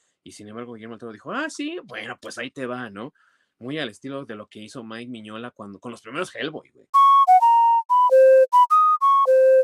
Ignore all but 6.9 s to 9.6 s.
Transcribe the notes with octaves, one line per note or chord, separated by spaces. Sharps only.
C#6
F#5
A#5
B5
C5
B5
D#6
C#6
C5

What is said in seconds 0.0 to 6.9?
Y sin embargo, Guillermo del Toro dijo, ah, sí, bueno, pues ahí te va, ¿no? Muy al estilo de lo que hizo Mike Miñola cuando, con los primeros Hellboy, güey.